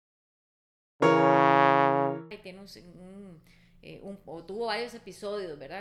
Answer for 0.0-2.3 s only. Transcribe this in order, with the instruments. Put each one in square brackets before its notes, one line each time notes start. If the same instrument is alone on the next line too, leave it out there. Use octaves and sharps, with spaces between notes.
[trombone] C#3 [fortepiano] E3 A#4 C#5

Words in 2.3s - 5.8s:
Y tiene un eh, o tuvo varios episodios, ¿verdad?